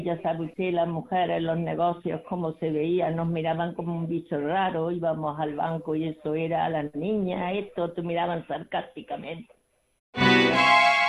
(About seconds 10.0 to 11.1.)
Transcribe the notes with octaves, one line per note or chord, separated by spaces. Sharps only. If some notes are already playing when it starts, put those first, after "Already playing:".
C2 B3 F#4 B4
E5 F5 G#5 C6 C#6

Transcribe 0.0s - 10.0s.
ya sabe usted, las mujeres, los negocios, cómo se veían, nos miraban como un bicho raro, íbamos al banco y eso era a las niñas, esto, te miraban sarcásticamente.